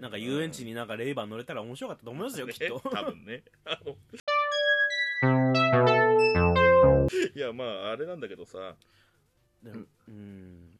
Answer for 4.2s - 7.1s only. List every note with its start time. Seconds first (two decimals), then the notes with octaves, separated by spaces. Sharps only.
4.28 D5
4.51 G#6
4.90 B6
5.22 C3
5.54 E5
5.72 B2
5.86 A4
6.19 E7
6.34 F2
6.55 C5
6.82 C#2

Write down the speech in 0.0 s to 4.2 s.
なんか遊園地になんかレイバー乗れたら面白かったと思いますよ、 きっと。ね多分ね。あ の